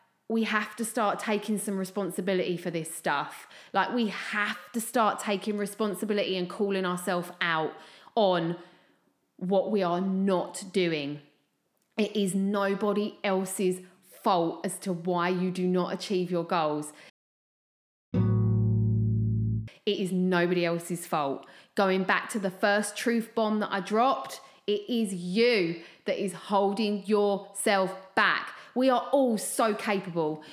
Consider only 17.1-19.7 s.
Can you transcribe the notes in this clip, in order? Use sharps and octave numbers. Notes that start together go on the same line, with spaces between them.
A1 A2 F#3 B3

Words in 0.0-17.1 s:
we have to start taking some responsibility for this stuff. Like we have to start taking responsibility and calling ourselves out on what we are not doing. It is nobody else's fault as to why you do not achieve your goals.